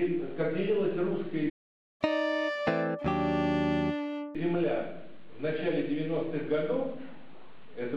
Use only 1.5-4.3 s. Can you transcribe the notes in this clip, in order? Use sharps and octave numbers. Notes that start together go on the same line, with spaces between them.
D#4 D5
E3 A3 C4
D#2 F#3 D4 G4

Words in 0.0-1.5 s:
как делилась русская